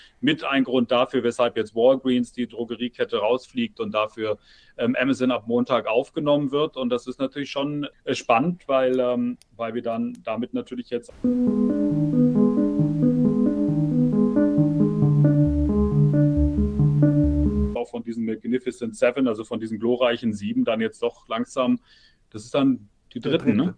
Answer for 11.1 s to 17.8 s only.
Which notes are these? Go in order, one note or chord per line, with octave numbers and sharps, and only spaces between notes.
B3
G#3
D4
D#3
B3
G#3
D4
D#3
B3
G#3
D4
D#3
B3
G#3
D4
D#3
G#3
D3
D4
D2
G#3
D3
D4
D2
G#3
D3
D4
D2
G#3